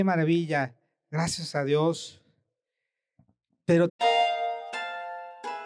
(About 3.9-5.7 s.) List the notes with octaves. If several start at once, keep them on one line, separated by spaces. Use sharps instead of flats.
A#4 D#5 F5 G5 A#5
C5 F5 A5
G#4 B4 E5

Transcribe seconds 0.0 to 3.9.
maravilla. Gracias a Dios. Pero